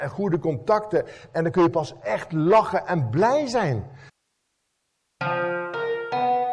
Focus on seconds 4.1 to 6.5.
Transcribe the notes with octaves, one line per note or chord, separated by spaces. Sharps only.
F3
A#4
B3